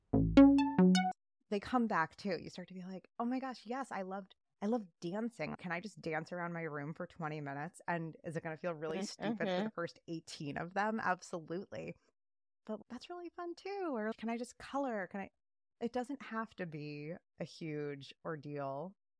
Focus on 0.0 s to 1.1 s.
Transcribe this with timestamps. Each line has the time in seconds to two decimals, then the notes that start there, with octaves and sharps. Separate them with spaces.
0.13 A1
0.37 C#4
0.58 A5
0.78 F#3
0.95 F#5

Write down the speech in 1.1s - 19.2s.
they come back too. You start to be like, oh my gosh, yes, I loved I love dancing. Can I just dance around my room for 20 minutes? And is it going to feel really mm-hmm. stupid for mm-hmm. the first 18 of them? Absolutely. But that's really fun too. Or can I just color? Can I? It doesn't have to be a huge ordeal.